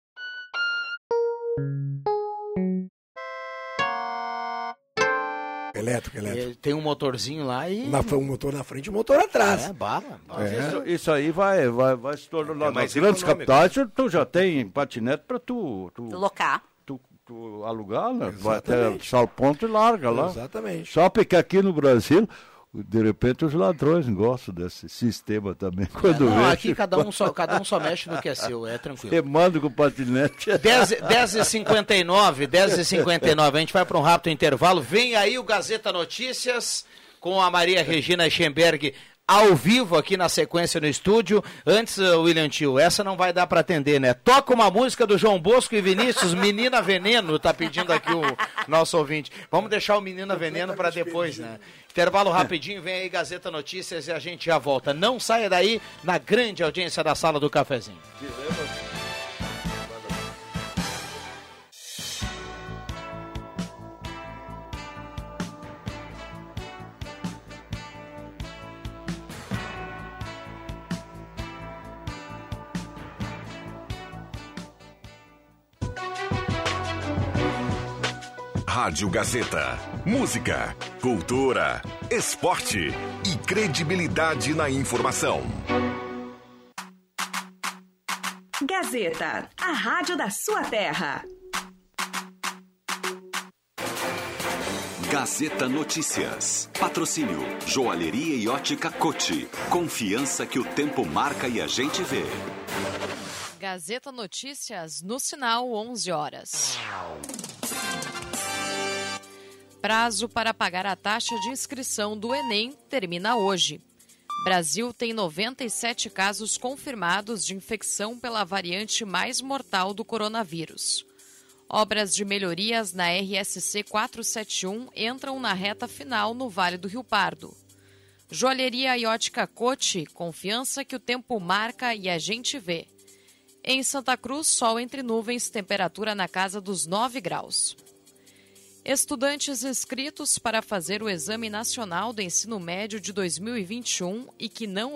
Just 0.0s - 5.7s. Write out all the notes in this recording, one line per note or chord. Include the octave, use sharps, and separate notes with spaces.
F#6
F6
A#4
C#3
G#4
F#3
C5 E5
A#3 C#5 F#5 C6
D4 A4 C5 G5